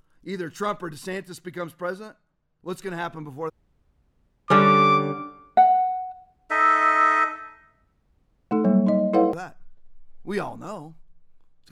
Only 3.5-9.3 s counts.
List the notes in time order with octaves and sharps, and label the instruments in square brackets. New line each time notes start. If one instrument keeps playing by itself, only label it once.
[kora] D3 G3 C#4 [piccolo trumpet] D6
[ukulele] F#5
[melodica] D#4 A4 D#5 E5
[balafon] A3 D#4 A4
F#3 G3 A#3
D#4 D#5
E4 A4 B4 C#5 F5 F#5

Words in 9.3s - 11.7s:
that? We all know it's